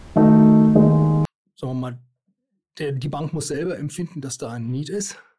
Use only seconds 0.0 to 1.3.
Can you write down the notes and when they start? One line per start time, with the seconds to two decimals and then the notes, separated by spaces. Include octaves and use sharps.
0.16 D#3 A3 D#4 F#4
0.75 D#2 D#3 G#3 D#4